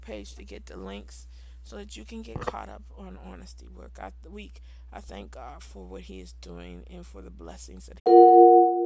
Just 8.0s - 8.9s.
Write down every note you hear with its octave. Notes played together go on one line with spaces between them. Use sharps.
F4 A#4 F#5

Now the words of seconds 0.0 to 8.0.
page to get the links so that you can get caught up on honesty work the week. I thank God for what He is doing and for the blessings that